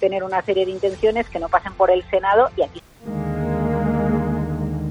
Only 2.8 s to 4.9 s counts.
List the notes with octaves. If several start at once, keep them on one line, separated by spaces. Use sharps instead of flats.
D#2 D3 D#3 G#3 A#3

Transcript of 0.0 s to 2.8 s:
tener una serie de intenciones que no pasen por el Senado y aquí